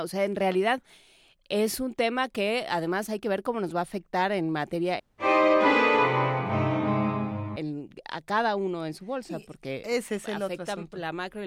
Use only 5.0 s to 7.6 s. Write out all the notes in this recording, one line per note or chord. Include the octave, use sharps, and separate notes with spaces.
D#4 E4 G4 C5 D5 D#5
A#3 C#4 D4 G#4 A4 B4
C3 F3
G2 C3 A3 D#4
C3 G#3
G#2